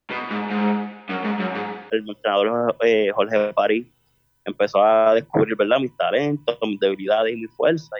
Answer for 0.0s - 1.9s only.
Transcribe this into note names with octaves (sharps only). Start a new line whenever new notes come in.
B2
G#2
G#2
F#2
G#2
F#2
G#2